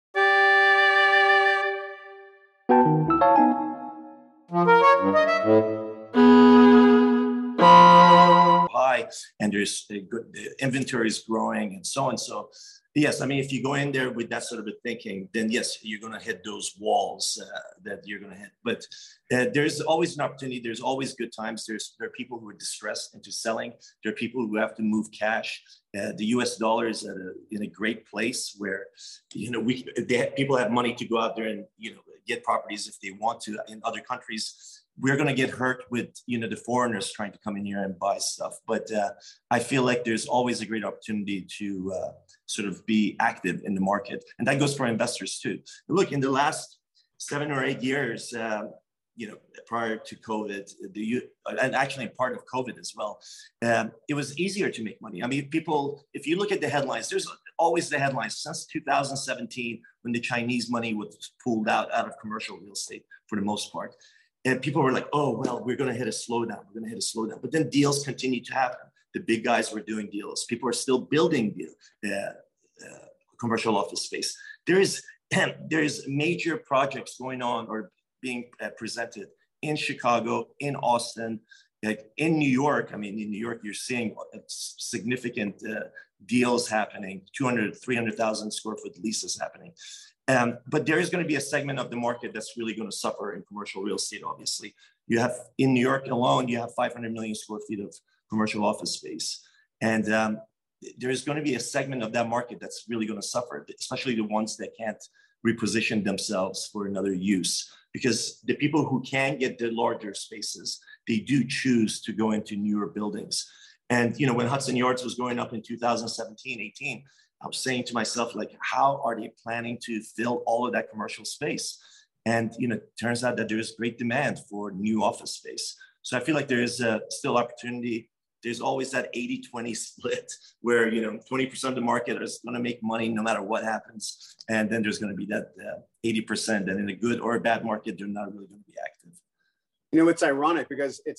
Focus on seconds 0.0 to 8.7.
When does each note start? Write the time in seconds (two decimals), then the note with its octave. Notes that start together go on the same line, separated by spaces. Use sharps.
0.16 G4 D5
2.69 B3 F#4 B4 G5 A5
2.86 D#3
3.06 C#2 E4 E6
3.21 C#5 F5 A5
3.36 B3 D#4 G#5
4.51 F3
4.67 A#4
4.82 C#5
4.99 G2
5.14 D#5
5.27 E5
5.43 A2
6.15 B3 G#4
7.59 F3 B5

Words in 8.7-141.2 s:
high, and there's a good the inventory is growing, and so and so yes, I mean, if you go in there with that sort of a thinking, then yes, you're going to hit those walls uh, that you're going to hit. But uh, there's always an opportunity. There's always good times. There's there are people who are distressed into selling. There are people who have to move cash. Uh, the U.S. dollar is at a, in a great place where you know we have, people have money to go out there and you know get properties if they want to. In other countries, we're going to get hurt with you know the foreigners trying to come in here and buy stuff but uh, i feel like there's always a great opportunity to uh, sort of be active in the market and that goes for investors too. Look in the last seven or eight years uh, you know prior to covid the and actually part of covid as well um, it was easier to make money. I mean people if you look at the headlines there's always the headlines since 2017 when the chinese money was pulled out out of commercial real estate for the most part and people were like, oh, well, we're going to hit a slowdown. We're going to hit a slowdown. But then deals continue to happen. The big guys were doing deals. People are still building deal, uh, uh, commercial office space. There is, there is major projects going on or being uh, presented in Chicago, in Austin, like in New York. I mean, in New York, you're seeing significant uh, deals happening, 200, 300,000 square foot leases happening. Um, but there is going to be a segment of the market that's really going to suffer in commercial real estate. Obviously, you have in New York alone, you have 500 million square feet of commercial office space, and um, there is going to be a segment of that market that's really going to suffer, especially the ones that can't reposition themselves for another use. Because the people who can get the larger spaces, they do choose to go into newer buildings. And you know, when Hudson Yards was going up in 2017, 18, I was saying to myself, like, how are they planning to fill all of that commercial space? And you know, turns out that there is great demand for new office space. So I feel like there is uh, still opportunity. There's always that 80-20 split where you know 20% of the market is going to make money no matter what happens, and then there's going to be that uh, 80% that in a good or a bad market they're not really going to be active. You know, it's ironic because it